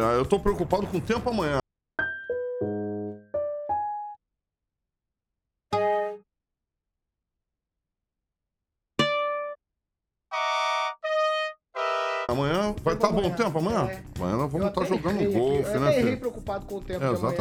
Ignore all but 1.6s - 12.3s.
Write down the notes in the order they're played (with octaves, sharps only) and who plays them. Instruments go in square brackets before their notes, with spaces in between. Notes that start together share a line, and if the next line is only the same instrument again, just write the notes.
[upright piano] G6
B4
G#2
D5
G#5
[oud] G#4 [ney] D#5
[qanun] D5
[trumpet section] D#5 E5 F#5 A#5 C#6 D6
D#5
G4 A#4 B4 D#5 E5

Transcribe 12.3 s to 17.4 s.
Amanhã vai estar tá bom tempo amanhã? É. Amanhã nós vamos estar tá jogando um golfe, eu né? Eu errei preocupado com o tempo é, Exatamente.